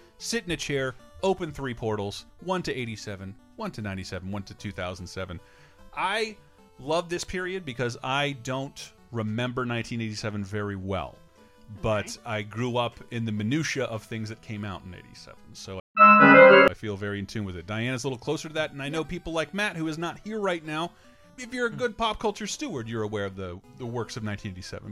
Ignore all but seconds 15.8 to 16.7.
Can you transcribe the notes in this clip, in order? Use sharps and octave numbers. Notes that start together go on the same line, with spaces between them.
G#3 E6
D#3 G3 C#4 G#4 B4
C5
G4 C#5 F6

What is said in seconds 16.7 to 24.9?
I feel very in tune with it. Diana's a little closer to that, and I know people like Matt, who is not here right now. If you're a good pop culture steward, you're aware of the the works of 1987.